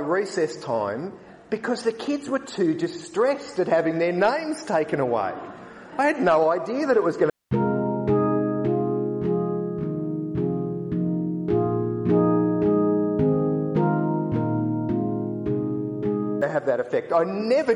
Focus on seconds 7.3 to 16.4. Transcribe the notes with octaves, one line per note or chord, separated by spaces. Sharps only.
C3 G#3 F4 A#4
C3 G#3 D#4 G#4
C3 G#3 F4 G#4
F3 G#3 F4 G#4
D#3 A#3 D#4
C3 F3 C4 F4 G#4
F3 A#3 D#4
A#2 A#3 F4 G#4
F3 A#3 D#4 G#4
G#3 D#4 G#4
D#3 C4 G#4
D#3 G#3 F4 A#4
A#2 A#3 D#4 A#4
G#3 C4 F4
C3 G#3 D#4 G#4
G#3 D#4 G#4